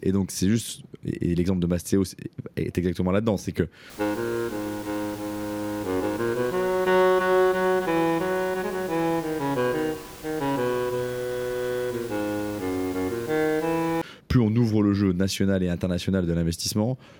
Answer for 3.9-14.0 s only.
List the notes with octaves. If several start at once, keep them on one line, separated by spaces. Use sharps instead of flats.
G#2
A#2
G#2
G#2
G#2
F#2
G#2
A#2
B2
F#3
F#3
F#3
F#3
F#3
E3
F#3
F#3
G#3
F#3
E3
D#3
C#3
B2
D#3
D#3
C#3
B2
B2
A#2
G#2
F#2
F#2
A#2
D#3
E3